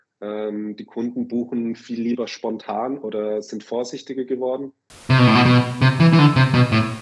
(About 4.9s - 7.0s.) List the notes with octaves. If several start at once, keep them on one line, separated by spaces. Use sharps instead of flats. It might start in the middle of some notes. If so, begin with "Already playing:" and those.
C3
B2
A2
B2
B2
C3
E3
E3
D3
C3
B2
A2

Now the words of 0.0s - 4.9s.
Ähm, die Kunden buchen viel lieber spontan oder sind vorsichtiger geworden.